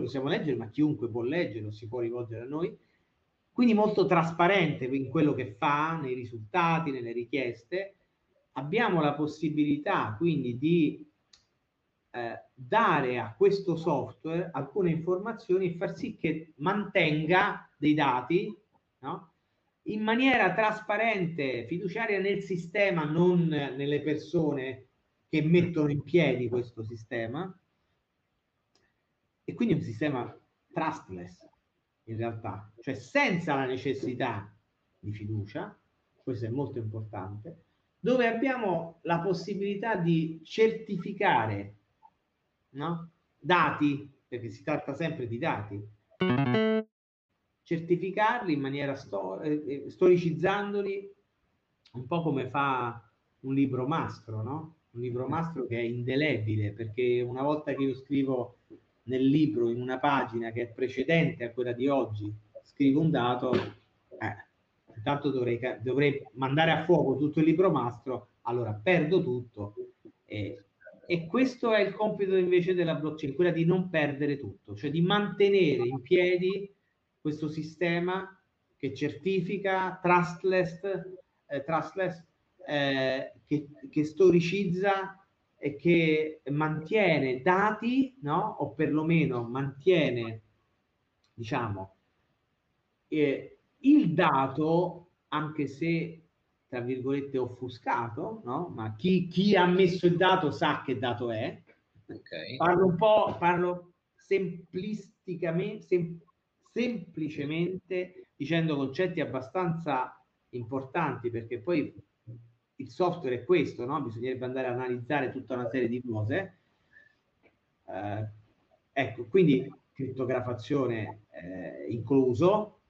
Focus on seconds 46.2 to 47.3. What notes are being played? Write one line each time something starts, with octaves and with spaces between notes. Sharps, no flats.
F#3
B2
C#3
B2
A3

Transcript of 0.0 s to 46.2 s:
possiamo leggere, ma chiunque può leggere, si può rivolgere a noi, quindi molto trasparente in quello che fa, nei risultati, nelle richieste. Abbiamo la possibilità quindi di eh, dare a questo software alcune informazioni e far sì che mantenga dei dati no? in maniera trasparente, fiduciaria nel sistema, non nelle persone che mettono in piedi questo sistema. E quindi un sistema trustless, in realtà, cioè senza la necessità di fiducia, questo è molto importante, dove abbiamo la possibilità di certificare no? dati, perché si tratta sempre di dati,